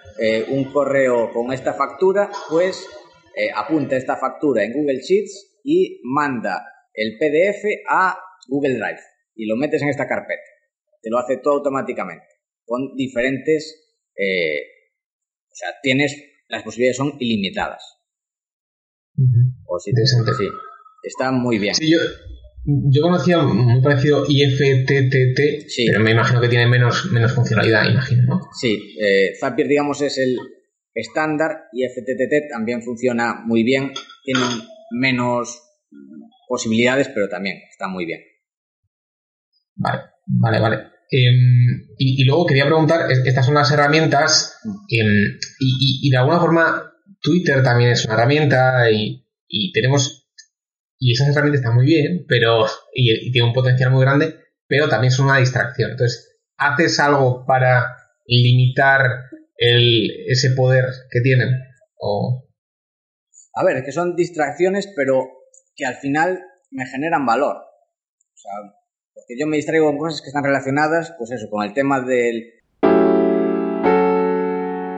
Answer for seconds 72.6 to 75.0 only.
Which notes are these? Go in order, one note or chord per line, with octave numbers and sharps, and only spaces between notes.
F#3 A3 C#4 E4 G4
F#3 C#4 F#4 A4